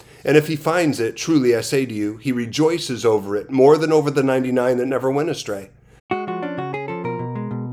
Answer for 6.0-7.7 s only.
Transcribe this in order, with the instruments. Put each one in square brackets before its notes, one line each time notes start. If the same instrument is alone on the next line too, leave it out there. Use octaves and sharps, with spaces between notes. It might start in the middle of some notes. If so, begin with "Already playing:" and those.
[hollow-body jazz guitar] G#3 F#4
F3 F#4
C#4 D4
C#3 F#4
C#4 G#4
F3 A4
B2 A#4
B2
G#3
B2